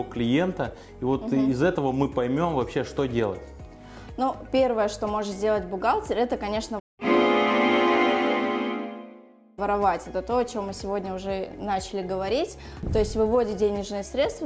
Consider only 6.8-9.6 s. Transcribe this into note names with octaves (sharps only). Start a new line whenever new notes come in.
A3 B3 C4 D4 F4 G#4